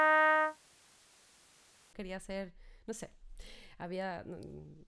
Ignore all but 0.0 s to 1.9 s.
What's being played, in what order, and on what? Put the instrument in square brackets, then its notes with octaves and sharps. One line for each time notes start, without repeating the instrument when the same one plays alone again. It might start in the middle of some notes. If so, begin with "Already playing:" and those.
Already playing: [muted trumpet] D#4